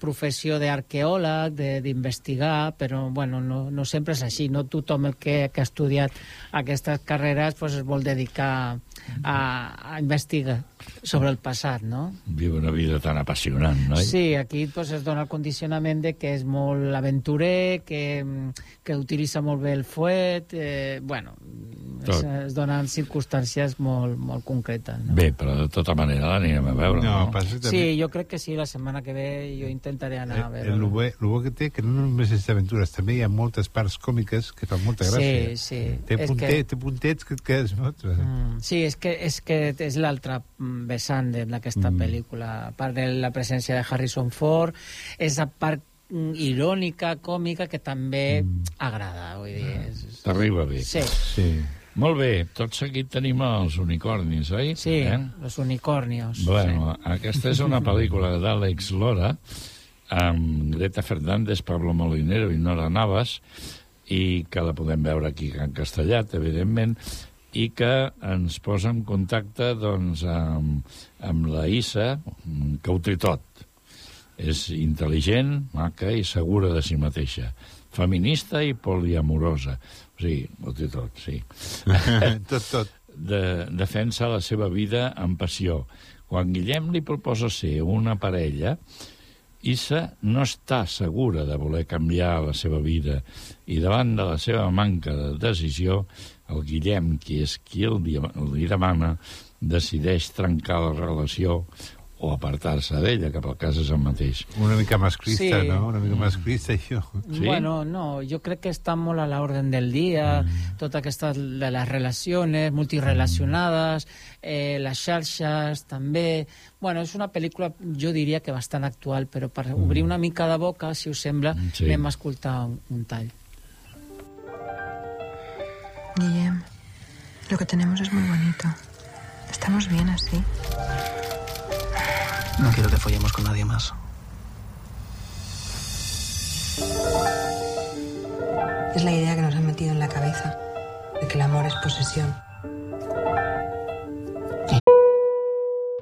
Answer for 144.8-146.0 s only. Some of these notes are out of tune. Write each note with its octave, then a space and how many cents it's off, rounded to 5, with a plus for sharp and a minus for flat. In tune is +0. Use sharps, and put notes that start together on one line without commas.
B4 -10